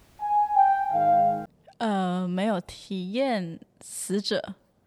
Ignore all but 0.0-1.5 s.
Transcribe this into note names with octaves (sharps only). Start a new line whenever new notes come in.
G#5
G5
G#2 D#3 G#3 F5